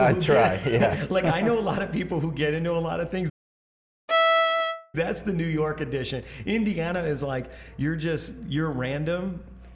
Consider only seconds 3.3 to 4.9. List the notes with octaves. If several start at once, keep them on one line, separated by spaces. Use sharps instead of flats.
E5